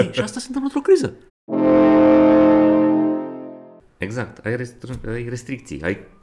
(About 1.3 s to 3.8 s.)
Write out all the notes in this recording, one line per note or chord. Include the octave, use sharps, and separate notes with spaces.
C3 F3 A3 C4 D#4